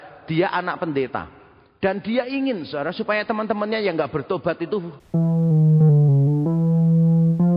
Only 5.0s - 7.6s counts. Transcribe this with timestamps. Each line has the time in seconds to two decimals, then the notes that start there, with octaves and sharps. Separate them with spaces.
5.14 E3
5.51 D#3
5.80 D#3
5.89 D3
6.08 C#3
6.27 D3
6.46 E3
7.39 F3